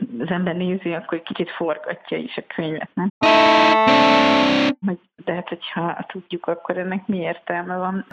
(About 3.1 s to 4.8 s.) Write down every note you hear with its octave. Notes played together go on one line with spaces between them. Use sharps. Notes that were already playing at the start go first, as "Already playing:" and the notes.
A3 D#4 E4
C4 D4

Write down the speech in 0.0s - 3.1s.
az ember nézi, akkor kicsit forgatja is a könyvet, nem?